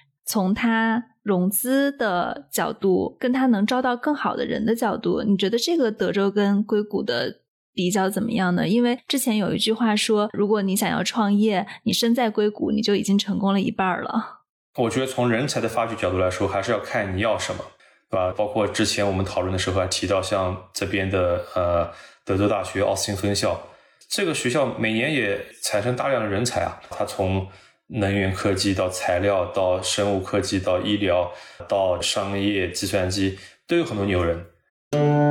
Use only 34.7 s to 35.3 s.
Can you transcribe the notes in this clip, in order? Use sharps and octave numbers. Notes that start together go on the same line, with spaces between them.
D3